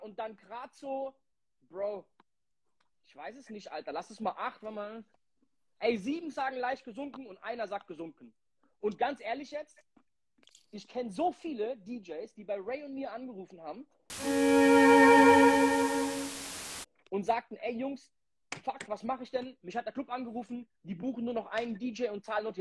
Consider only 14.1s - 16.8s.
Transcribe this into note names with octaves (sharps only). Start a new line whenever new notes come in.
C#4 A#4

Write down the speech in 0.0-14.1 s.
Und dann gerade so, Bro, ich weiß es nicht, Alter. Lass es mal acht, wenn man. Ey, sieben sagen leicht gesunken und einer sagt gesunken. Und ganz ehrlich jetzt, ich kenne so viele DJs, die bei Ray und mir angerufen haben